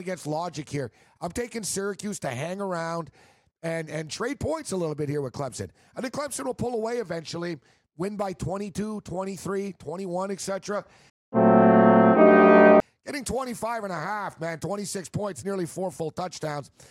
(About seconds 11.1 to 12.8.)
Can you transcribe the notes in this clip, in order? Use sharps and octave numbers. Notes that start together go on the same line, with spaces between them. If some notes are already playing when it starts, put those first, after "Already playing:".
A#2 F#3 A3 C4
G2 F#3 A3 D#4 G4